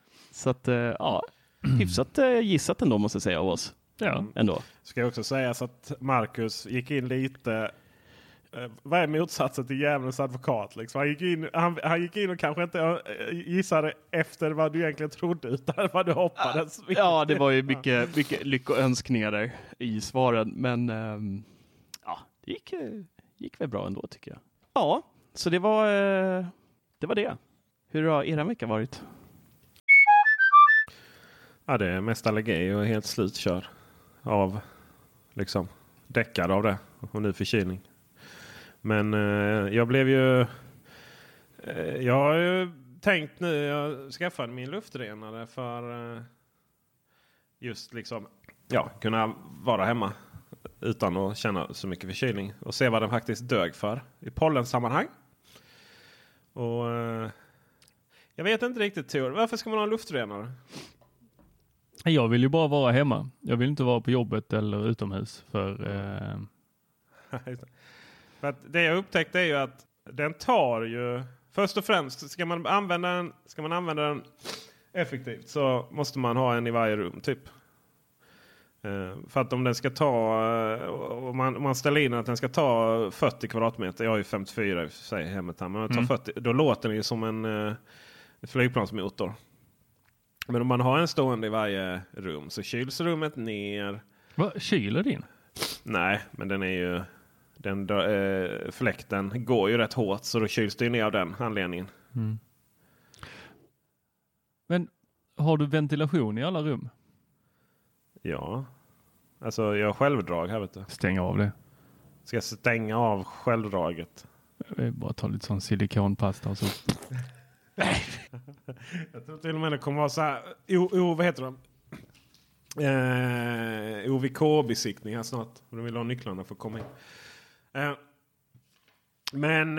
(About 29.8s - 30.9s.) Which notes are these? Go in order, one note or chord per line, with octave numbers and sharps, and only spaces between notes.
C#7
G#5
A6
G6
D6
A6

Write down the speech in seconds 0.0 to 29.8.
Så att, eh, ja, hyfsat eh, gissat ändå måste jag säga av oss. Ja. Ändå. Ska också sägas att Marcus gick in lite. Eh, vad är motsatsen till djävulens advokat? Liksom? Han, gick in, han, han gick in och kanske inte eh, gissade efter vad du egentligen trodde utan vad du hoppades. Ja, det var ju mycket, mycket lyckoönskningar där i svaren, men ehm, ja, det gick, eh, gick väl bra ändå tycker jag. Ja, så det var, eh, det var det. Hur har er vecka varit?